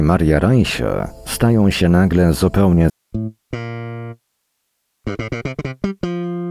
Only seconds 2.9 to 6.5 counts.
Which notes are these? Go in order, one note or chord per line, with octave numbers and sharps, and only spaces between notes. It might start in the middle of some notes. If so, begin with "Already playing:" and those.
A2
A#2
G2
A2
A#2
C3
D3
C3
G3
F3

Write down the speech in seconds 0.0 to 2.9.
Maria Rajsie, stają się nagle zupełnie